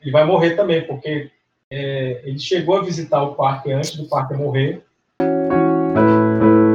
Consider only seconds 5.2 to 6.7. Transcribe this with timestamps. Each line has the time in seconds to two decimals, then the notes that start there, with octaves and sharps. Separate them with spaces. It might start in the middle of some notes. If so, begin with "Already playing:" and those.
Already playing: E3 C#4 F#4 C#5
5.50 E3 C#4 F#4 C#5
5.95 A2 A3 E4 B4
6.40 A2 A3 E4 B4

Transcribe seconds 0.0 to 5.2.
ele vai morrer também, porque é, ele chegou a visitar o parque antes do parque morrer,